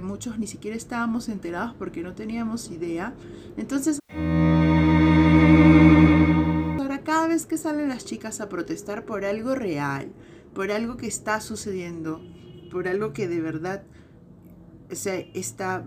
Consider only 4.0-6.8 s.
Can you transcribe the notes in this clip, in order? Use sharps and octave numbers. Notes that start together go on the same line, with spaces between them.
E2 D#4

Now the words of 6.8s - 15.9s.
ahora cada vez que salen las chicas a protestar por algo real, por algo que está sucediendo, por algo que de verdad o sea,